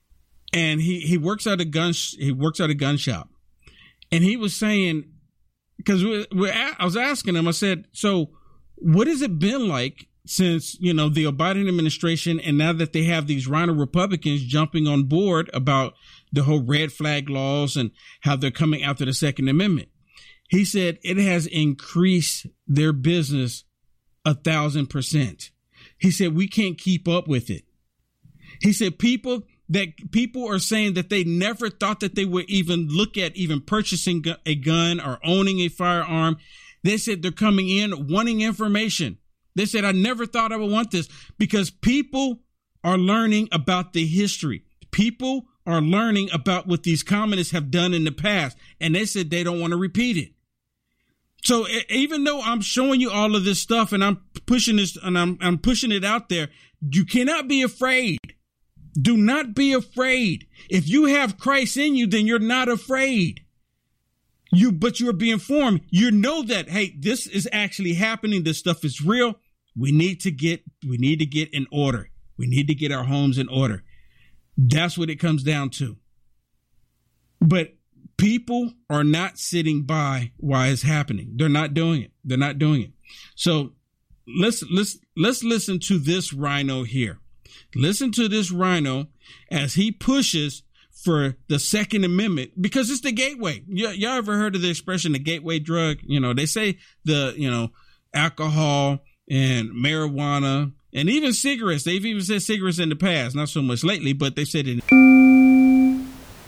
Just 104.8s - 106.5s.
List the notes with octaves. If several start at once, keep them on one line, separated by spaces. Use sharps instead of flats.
C4 D7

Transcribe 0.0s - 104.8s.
and he, he works at a gun, he works at a gun shop and he was saying, cause we, we, I was asking him, I said, so what has it been like since, you know, the Biden administration and now that they have these RINO Republicans jumping on board about the whole red flag laws and how they're coming after the Second Amendment. He said it has increased their business a thousand percent. He said we can't keep up with it. He said people that people are saying that they never thought that they would even look at even purchasing a gun or owning a firearm. They said they're coming in wanting information. They said, I never thought I would want this because people are learning about the history. People are learning about what these communists have done in the past. And they said they don't want to repeat it. So even though I'm showing you all of this stuff and I'm pushing this and I'm, I'm pushing it out there, you cannot be afraid. Do not be afraid. If you have Christ in you, then you're not afraid. You, but you're being informed. You know that, hey, this is actually happening. This stuff is real. We need to get, we need to get in order. We need to get our homes in order. That's what it comes down to. But people are not sitting by while it's happening. They're not doing it. They're not doing it. So let's, let's, let's listen to this RINO here. Listen to this RINO as he pushes for the Second Amendment because it's the gateway. Y- y'all ever heard of the expression the gateway drug? You know, they say the, you know, alcohol and marijuana and even cigarettes. They've even said cigarettes in the past, not so much lately, but they said it